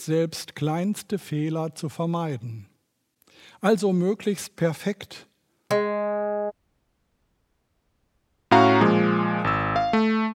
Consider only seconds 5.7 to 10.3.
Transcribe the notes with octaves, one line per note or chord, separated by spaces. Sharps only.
G#3
A2 C#4 F#4 F5 A#5
A#2 F3 G#3
G#1 E6
F5
A3